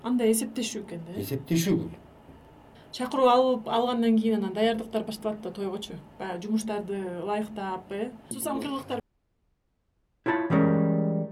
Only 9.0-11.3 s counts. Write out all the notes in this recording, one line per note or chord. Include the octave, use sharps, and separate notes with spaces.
E4 F4 C#5 A5 B5
E3 G3 G#3 C#4 A#4